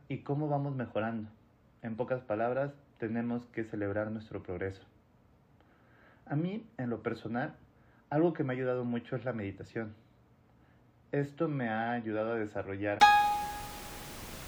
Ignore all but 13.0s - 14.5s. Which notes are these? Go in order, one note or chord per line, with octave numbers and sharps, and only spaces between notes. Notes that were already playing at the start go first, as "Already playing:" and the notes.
G#5 D#6